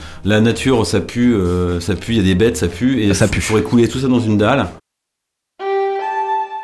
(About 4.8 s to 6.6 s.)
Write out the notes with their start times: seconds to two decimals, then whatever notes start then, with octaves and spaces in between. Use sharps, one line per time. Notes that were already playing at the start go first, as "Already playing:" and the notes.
5.59 G4
6.02 A5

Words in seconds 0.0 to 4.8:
la nature ça pue, euh, ça pue, il y a des bêtes, ça pue et ça pue. Il faudrait couler tout ça dans une dalle.